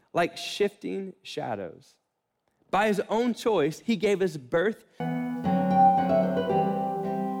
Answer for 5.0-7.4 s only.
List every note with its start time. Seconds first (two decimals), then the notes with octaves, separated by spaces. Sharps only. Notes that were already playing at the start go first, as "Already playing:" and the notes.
Already playing: E3 B3 F#5
5.44 D3 F#3 C4
5.70 G5
5.97 D3 F#3 C4 F#5
6.09 E5
6.23 C5
6.37 B4
6.49 E3 G3 C4 G4
7.03 E3 G3 C4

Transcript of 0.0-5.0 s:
like shifting shadows. By his own choice, he gave us birth